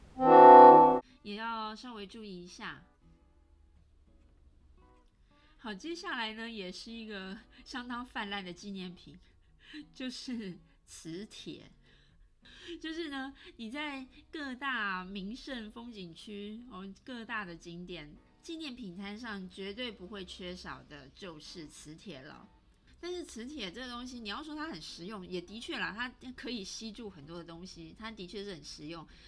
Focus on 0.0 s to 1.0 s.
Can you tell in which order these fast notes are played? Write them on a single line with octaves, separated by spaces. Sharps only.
C4 E3 D4 F#4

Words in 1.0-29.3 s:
也要稍微注意一下。好，接下来呢，也是一个 相当泛滥的纪念品，就是磁铁。就是呢，你在各大名胜风景区哦，各大的景点纪念品摊上绝对不会缺少的，就是磁铁了。但是磁铁这个东西，你要说它很实用，也的确啦，它可以吸住很多的东西，它的确是很实用。